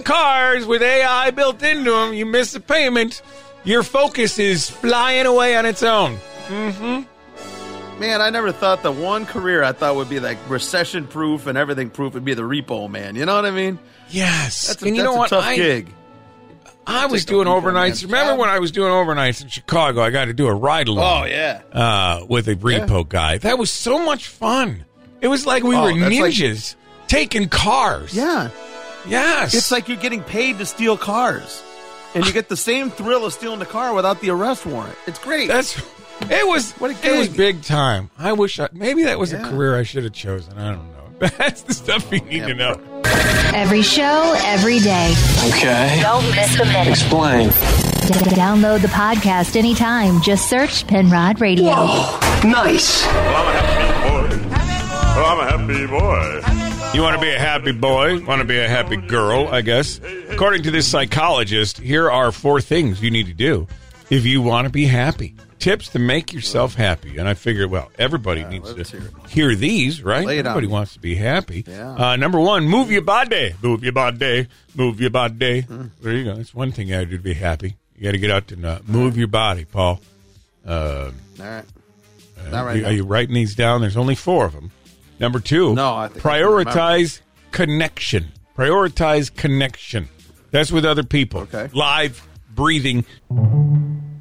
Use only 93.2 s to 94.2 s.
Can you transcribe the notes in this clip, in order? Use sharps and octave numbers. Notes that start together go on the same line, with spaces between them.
B2
A2
G#2
D3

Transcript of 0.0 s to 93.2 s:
cars with AI built into them. You miss a payment, your focus is flying away on its own. Mm-hmm. Man, I never thought the one career I thought would be like recession proof and everything proof would be the repo man. You know what I mean? Yes. That's a, And you know what? tough I- gig. I was doing overnights. Remember job. when I was doing overnights in Chicago? I got to do a ride along. Oh, yeah. uh, with a repo guy. That was so much fun. It was like we Oh, were that's like- ninjas taking cars. Yeah. Yes. It's like you're getting paid to steal cars. And you get the same thrill of stealing the car without the arrest warrant. It's great. That's it was What a it was big time. I wish I, maybe that was a career I should have chosen. I don't know. That's the stuff you need to know. Every show, every day. Okay. Don't miss a minute. Explain. D- download the podcast anytime. Just search Penrod Radio. Nice. Well, I'm a happy boy. You want to be a happy boy? Want to be a happy girl? I guess. According to this psychologist, here are four things you need to do if you want to be happy. Tips to make yourself happy. And I figured, well, everybody needs to hear hear, these, right? Lay it Everybody me. wants to be happy. Yeah. Uh, number one, move your body. Move your body. Move your body. Mm. There you go. That's one thing you got to do to be happy. You got to get out and uh, move your body, Paul. Uh, All right. uh, Not right are now. you writing these down? There's only four of them. Number two, No, I think I prioritize connection. Prioritize connection. That's with other people. Okay. Live, breathing